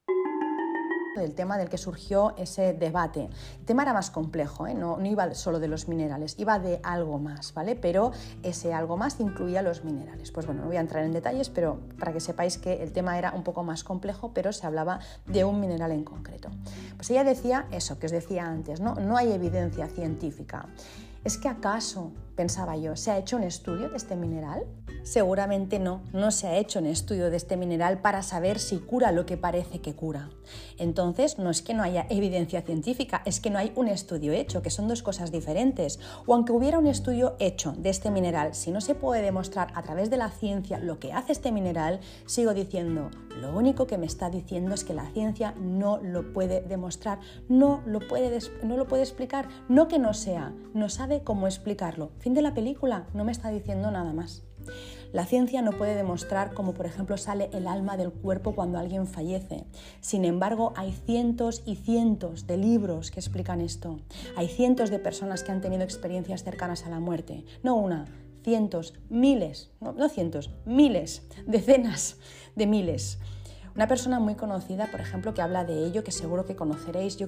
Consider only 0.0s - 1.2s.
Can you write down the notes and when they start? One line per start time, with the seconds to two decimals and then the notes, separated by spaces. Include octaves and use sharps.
0.08 F#4
0.25 D#4
0.41 D#4
0.58 E4
0.75 E4
0.91 F4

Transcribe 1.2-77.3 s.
del tema del que surgió ese debate. El tema era más complejo, ¿eh? no, no, iba solo de los minerales, iba de algo más, ¿vale? Pero ese algo más incluía los minerales. Pues bueno, no voy a entrar en detalles, pero para que sepáis que el tema era un poco más complejo, pero se hablaba de un mineral en concreto. Pues ella decía eso que os decía antes, ¿no? No hay evidencia científica. ¿Es que acaso, pensaba yo, se ha hecho un estudio de este mineral? Seguramente no, no se ha hecho un estudio de este mineral para saber si cura lo que parece que cura. Entonces, no es que no haya evidencia científica, es que no hay un estudio hecho, que son dos cosas diferentes. O aunque hubiera un estudio hecho de este mineral, si no se puede demostrar a través de la ciencia lo que hace este mineral, sigo diciendo, Lo único que me está diciendo es que la ciencia no lo puede demostrar, no lo puede, no lo puede explicar, no que no sea, no cómo explicarlo. Fin de la película, no me está diciendo nada más. La ciencia no puede demostrar cómo, por ejemplo, sale el alma del cuerpo cuando alguien fallece. Sin embargo, hay cientos y cientos de libros que explican esto. Hay cientos de personas que han tenido experiencias cercanas a la muerte. No una, cientos, miles, no cientos, miles, decenas de miles. Una persona muy conocida, por ejemplo, que habla de ello, que seguro que conoceréis, yo